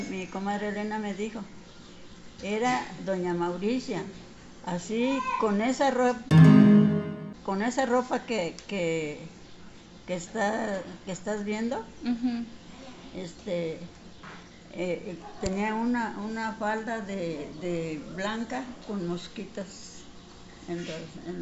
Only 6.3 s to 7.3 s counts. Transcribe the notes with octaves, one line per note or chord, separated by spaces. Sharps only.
D#3
C3
G#3